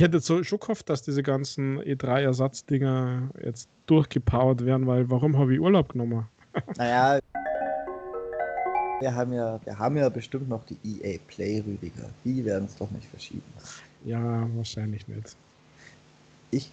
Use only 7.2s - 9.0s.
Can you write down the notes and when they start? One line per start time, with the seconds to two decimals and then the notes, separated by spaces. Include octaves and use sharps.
7.35 C#4 F5
7.46 D#5
7.55 C#5
7.61 C#4 D#5
7.87 F#4
8.14 A#4
8.33 D#5
8.39 C#5 F5
8.57 F#5
8.66 F#4
8.75 G#5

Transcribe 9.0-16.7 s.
wir haben ja, wir haben ja bestimmt noch die EA Play, Rüdiger. Die werden es doch nicht verschieben. Ja, wahrscheinlich nicht. Ich